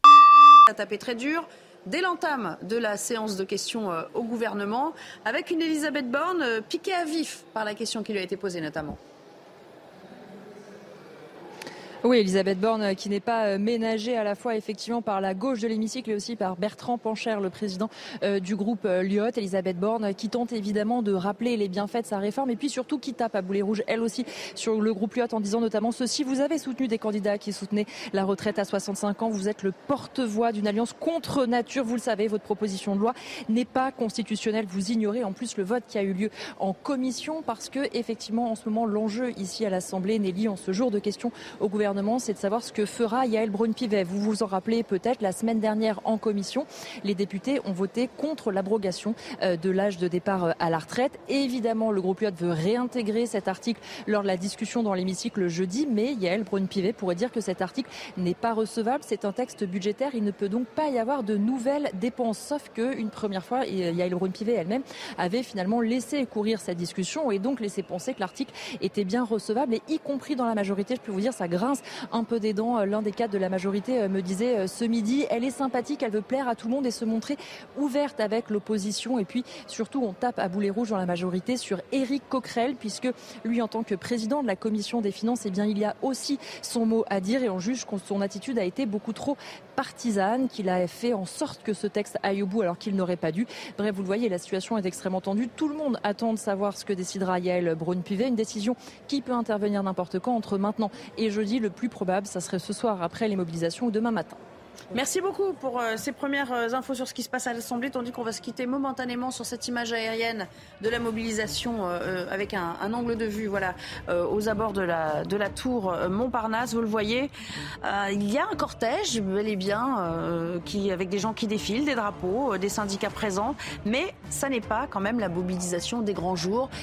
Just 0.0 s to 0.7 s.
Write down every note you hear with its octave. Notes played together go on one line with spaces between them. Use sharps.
D6